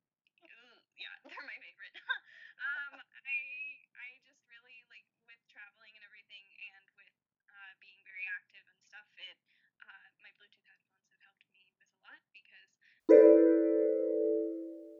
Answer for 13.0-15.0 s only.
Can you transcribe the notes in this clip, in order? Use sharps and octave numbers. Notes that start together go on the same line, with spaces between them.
E4 A4 B4 C5 D5